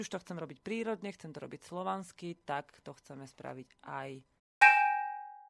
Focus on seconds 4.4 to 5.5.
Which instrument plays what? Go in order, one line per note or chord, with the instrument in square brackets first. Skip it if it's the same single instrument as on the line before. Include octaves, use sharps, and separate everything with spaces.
[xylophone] G5 G#5 G6 A#6 D7 E7